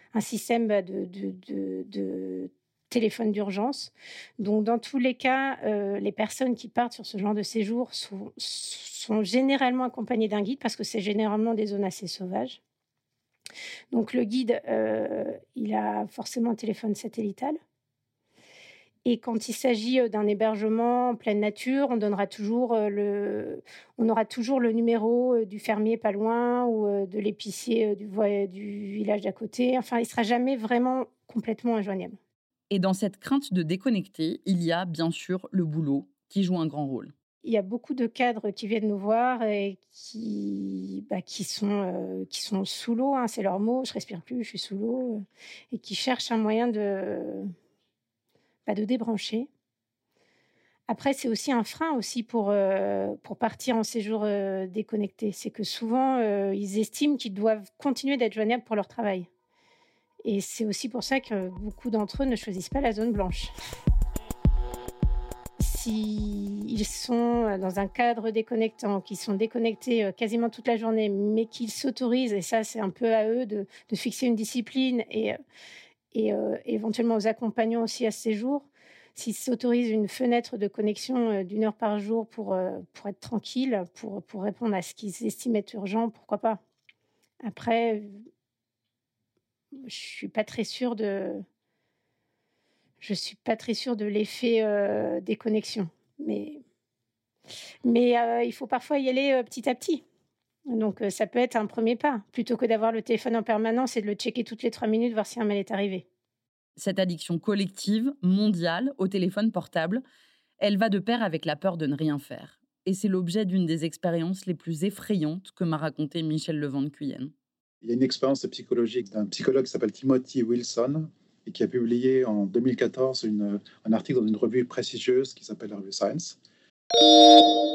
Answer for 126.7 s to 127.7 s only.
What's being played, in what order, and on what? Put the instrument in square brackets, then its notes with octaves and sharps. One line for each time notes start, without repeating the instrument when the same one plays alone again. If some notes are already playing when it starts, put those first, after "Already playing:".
[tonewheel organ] F5
A#4
D5
D#4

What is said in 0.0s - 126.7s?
système bah, de, de téléphone d'urgence. Donc, dans tous les cas, euh, les personnes qui partent sur ce genre de séjour sont, généralement accompagnées d'un guide parce que c'est généralement des zones assez sauvages. Donc, le guide, euh, il a forcément un téléphone satelllital. Et quand il s'agit euh, d'un hébergement en pleine nature, on donnera toujours le, on aura toujours le numéro du fermier pas loin ou de l'épicier du, du village d'à côté. Enfin, il sera jamais vraiment complètement injoignable. Et dans cette crainte de déconnecter, il y a bien sûr le boulot qui joue un grand rôle. Il y a beaucoup de cadres qui viennent nous voir et qui, bah, euh, sont sous l'eau, hein, c'est leur mot, je respire plus, je suis sous l'eau, euh, et qui cherchent un moyen de, bah, de débrancher. Après, c'est aussi un frein aussi pour, euh, pour partir en séjour déconnecté. C'est que souvent, ils estiment qu'ils doivent continuer d'être joignables pour leur travail. Et c'est aussi pour ça que beaucoup d'entre eux ne choisissent pas la zone blanche. S'ils sont dans un cadre déconnectant, qu'ils sont déconnectés euh, quasiment toute la journée, mais qu'ils s'autorisent, et ça c'est un peu à eux de, fixer une discipline et, et euh, éventuellement aux accompagnants aussi à ces jours, s'ils s'autorisent une fenêtre de connexion euh, d'une heure par jour pour, pour être tranquille, pour, pour répondre à ce qu'ils estiment être urgent, pourquoi pas. Après, je suis pas très de je suis pas très sûre de l'effet euh, des connexions. Mais mais euh, il faut parfois y aller euh, petit à petit. Donc ça peut être un premier pas plutôt que d'avoir le téléphone en permanence et de le checker toutes les trois minutes voir si un mail est arrivé. Cette addiction collective mondiale au téléphone portable elle va de pair avec la peur de ne rien faire. Et c'est l'objet d'une des expériences les plus effrayantes que m'a raconté Michel Levent de Cuyenne il y a une expérience psychologique d'un psychologue qui s'appelle Timothy Wilson et qui a publié en 2014 un article dans une revue prestigieuse qui s'appelle la revue Science.